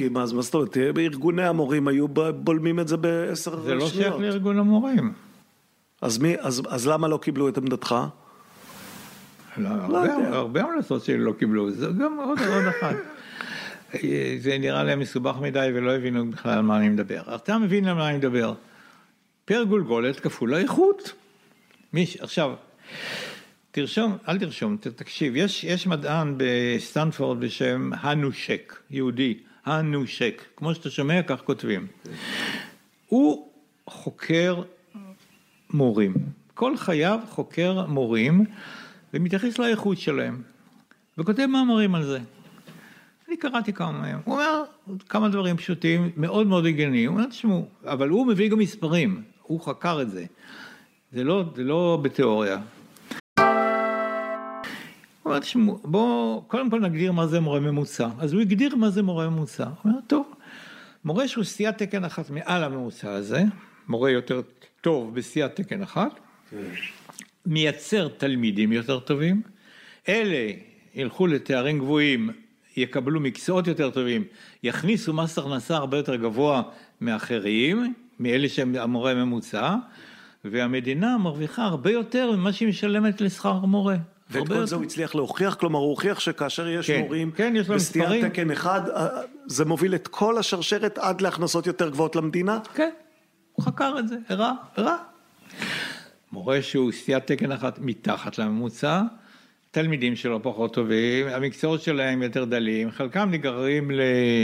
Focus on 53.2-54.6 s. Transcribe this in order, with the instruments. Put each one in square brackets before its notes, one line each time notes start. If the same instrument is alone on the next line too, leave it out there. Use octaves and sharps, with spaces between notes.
[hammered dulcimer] A3 C4 [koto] G4 [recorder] E5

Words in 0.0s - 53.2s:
כי מה זאת אומרת, ארגוני המורים היו בולמים את זה בעשר שניות. זה לא שייך לארגון המורים. אז מי, אז, אז למה לא קיבלו את עמדתך? לא, לא הרבה, הרבה המלצות שלי לא קיבלו, זה גם עוד, עוד אחד. זה נראה להם מסובך מדי ולא הבינו בכלל על מה אני מדבר. אתה מבין על מה אני מדבר. פר גולגולת כפול האיכות. מיש, עכשיו, תרשום, אל תרשום, תקשיב, יש, יש מדען בסטנפורד בשם הנושק, יהודי, הנושק, כמו שאתה שומע כך כותבים. הוא חוקר מורים, כל חייו חוקר מורים ומתייחס לאיכות שלהם, וכותב מאמרים על זה. אני קראתי כמה מהם, הוא אומר כמה דברים פשוטים, מאוד מאוד הגיוניים, הוא אומר, תשמעו, אבל הוא מביא גם מספרים, הוא חקר את זה, זה לא, זה לא בתיאוריה.